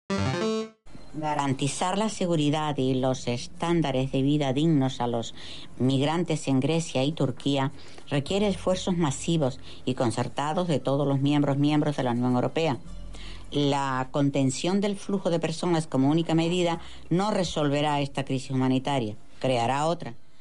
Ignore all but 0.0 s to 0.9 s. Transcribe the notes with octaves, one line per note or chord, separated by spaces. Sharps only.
G3
G2
C3
F3
A3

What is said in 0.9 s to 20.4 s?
Garantizar la seguridad y los estándares de vida dignos a los migrantes en Grecia y Turquía requiere esfuerzos masivos y concertados de todos los miembros miembros de la Unión Europea. La contención del flujo de personas como única medida no resolverá esta crisis humanitaria, creará otra.